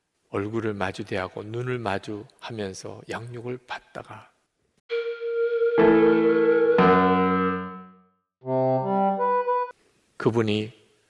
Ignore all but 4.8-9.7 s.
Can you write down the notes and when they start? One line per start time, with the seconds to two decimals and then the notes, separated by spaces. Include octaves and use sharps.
4.90 A#4
5.78 E3 A3 A4
6.78 F#2
8.44 C3
8.81 G3
9.19 B4
9.47 B4